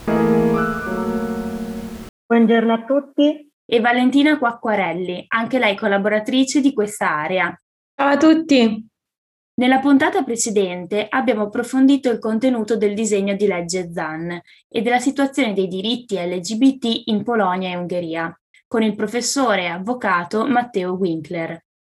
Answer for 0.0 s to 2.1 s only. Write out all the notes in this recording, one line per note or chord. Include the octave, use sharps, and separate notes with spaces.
E3 A3 A#3 G#4 A#4 D#5
D6 E6 F#6
F#3 A3 A#3